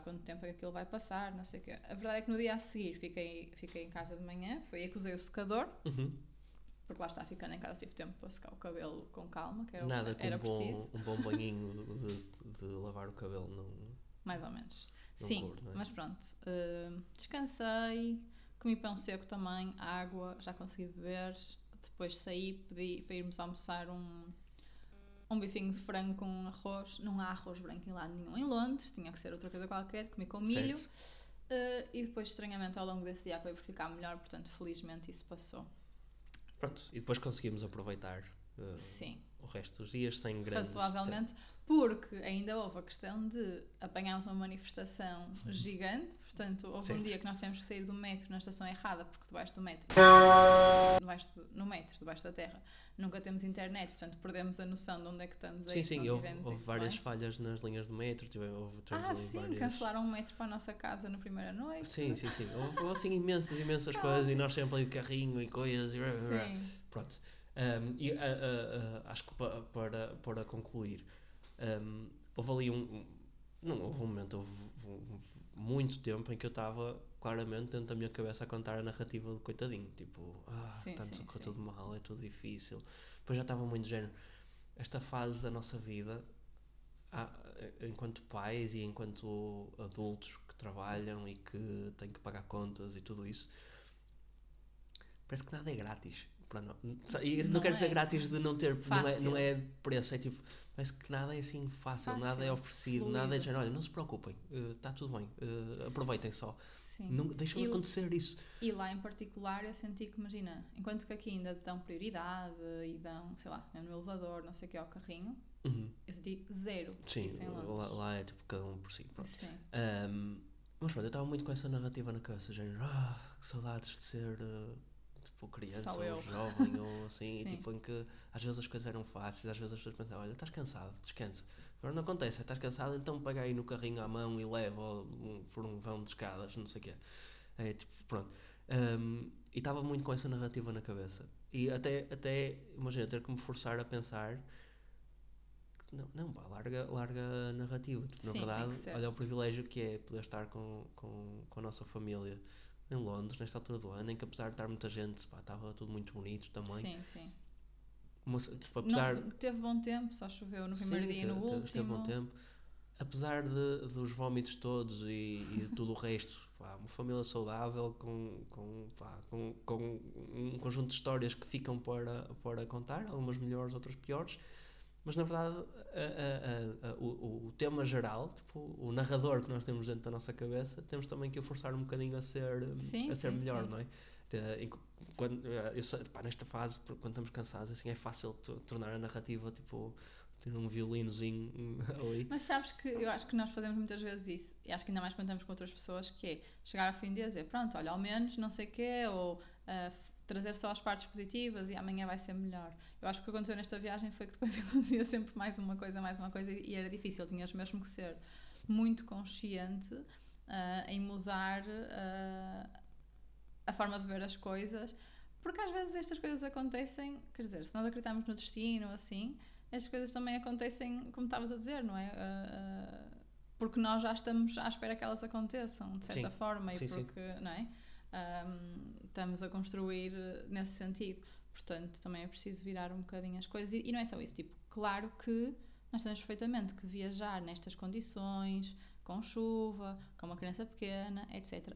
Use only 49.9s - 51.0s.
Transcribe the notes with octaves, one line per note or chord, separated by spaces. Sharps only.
F#3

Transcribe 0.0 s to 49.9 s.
quanto tempo é que aquilo vai passar, não sei o quê. A verdade é que no dia a seguir fiquei, fiquei em casa de manhã, foi aí que usei o secador, Uhum. Porque lá está, ficando em casa tive tempo para secar o cabelo com calma, que era, Nada era um bom, preciso. um bom banhinho de, de lavar o cabelo. Não, Mais ou menos. Não Sim, não é? mas pronto. hum, descansei, comi pão seco também, água, já consegui beber. Depois saí, pedi para irmos almoçar um, um bifinho de frango com arroz. Não há arroz branco em lado nenhum em Londres, tinha que ser outra coisa qualquer. Comi com milho. Uh, e depois, estranhamente, ao longo desse dia acabei por ficar melhor, portanto, felizmente isso passou. Pronto, e depois conseguimos aproveitar eh, Sim, o resto dos dias sem grandes. razoavelmente, porque ainda houve a questão de apanharmos uma manifestação gigante, portanto, houve um Certo. dia que nós tivemos que sair do metro na estação errada, porque debaixo do metro,